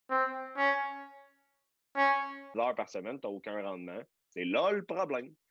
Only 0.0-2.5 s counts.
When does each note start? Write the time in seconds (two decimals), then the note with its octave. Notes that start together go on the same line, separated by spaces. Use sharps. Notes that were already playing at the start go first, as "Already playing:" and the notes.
0.10 C4
0.57 C#4
1.96 C#4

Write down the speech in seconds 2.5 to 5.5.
heures par semaine, tu n'as aucun rendement. C'est là le problème.